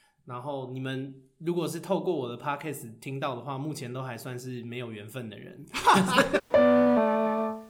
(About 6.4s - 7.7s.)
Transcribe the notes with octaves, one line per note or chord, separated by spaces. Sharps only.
B3 D5
A3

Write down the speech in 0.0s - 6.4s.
然后你们如果是透过我的 Podcast 听到的话，目前都还算是没有缘分的人，